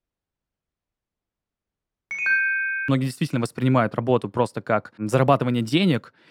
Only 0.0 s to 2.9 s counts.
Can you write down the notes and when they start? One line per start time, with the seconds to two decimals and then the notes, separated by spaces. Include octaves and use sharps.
2.11 C#7
2.19 D#7
2.26 G6